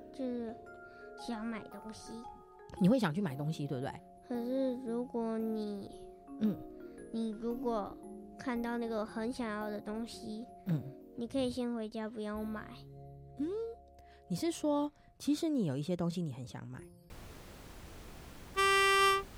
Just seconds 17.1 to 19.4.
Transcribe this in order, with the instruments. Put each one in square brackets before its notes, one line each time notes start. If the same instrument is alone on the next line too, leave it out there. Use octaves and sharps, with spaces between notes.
[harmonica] G4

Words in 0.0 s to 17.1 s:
就是。想买东西，你会想去买东西，对不对？可是如果你，嗯，你如果看到那个很想要的东西，嗯，你可以先回家不要买。嗯，你是说，其实你有一些东西你很想买，